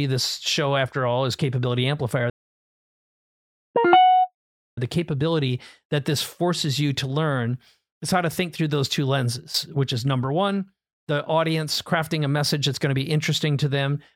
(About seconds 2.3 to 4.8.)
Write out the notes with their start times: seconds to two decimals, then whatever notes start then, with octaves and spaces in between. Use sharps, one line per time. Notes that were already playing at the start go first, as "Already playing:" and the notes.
3.76 A#4
3.84 F4
3.93 F#5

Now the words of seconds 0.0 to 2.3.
This show, after all, is capability amplifier.